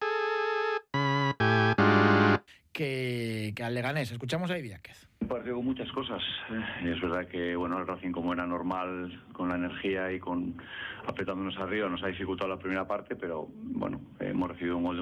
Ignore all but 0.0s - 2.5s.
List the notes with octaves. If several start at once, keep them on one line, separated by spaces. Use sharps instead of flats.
G#4 A4
C#3 B5
A2 G4 G#5
G#2 G3 G#3 D4 F4 F#4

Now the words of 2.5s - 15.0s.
que, al Leganés. Escuchamos a Idiáquez. Un partido con muchas cosas. Eh, es verdad que bueno el Racing como era normal con la energía y con apretándonos arriba nos ha dificultado la primera parte, pero bueno hemos recibido un gol de